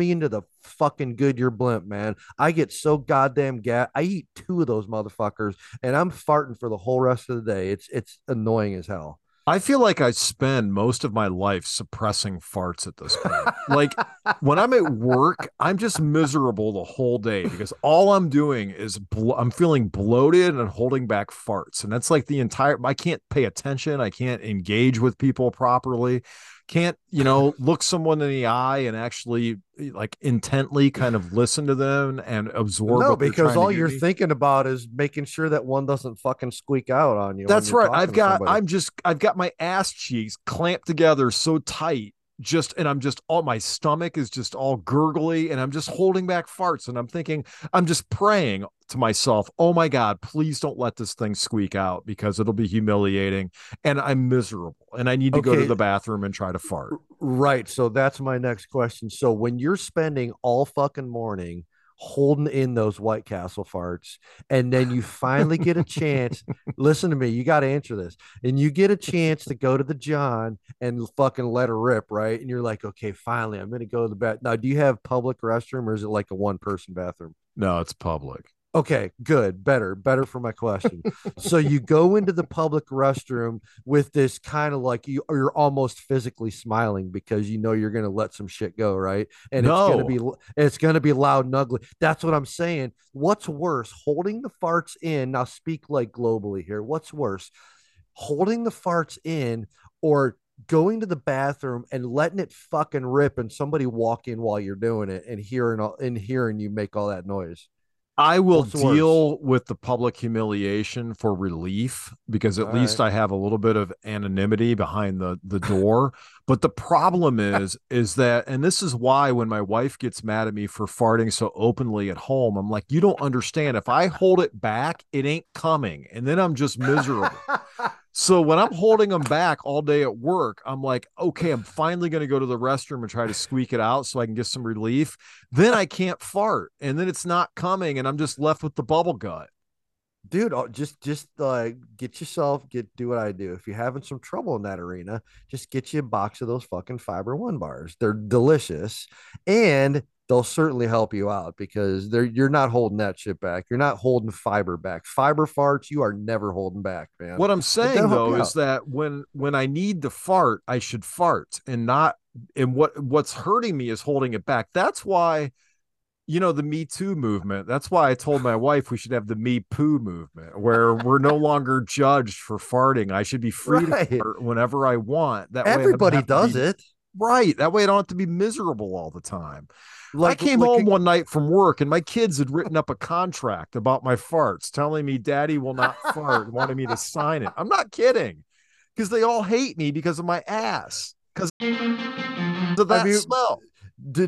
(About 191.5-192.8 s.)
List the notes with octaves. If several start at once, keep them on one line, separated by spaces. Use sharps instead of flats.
A#3
C4
A#3
C4
C4
F3
F#3
F3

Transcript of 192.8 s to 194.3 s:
of I that mean, smell. do,